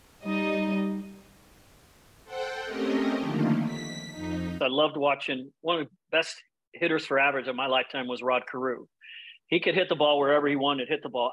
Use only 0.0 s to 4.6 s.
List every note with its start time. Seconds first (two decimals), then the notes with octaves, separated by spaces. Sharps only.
0.24 G3 D#4 D#5
2.24 A4 C5 F#5 G5
2.65 A3 C4 C#4 G4 A#4 D#5
3.18 D3 D#3 F3 A3 A#3
3.64 B6
4.10 F2 D#4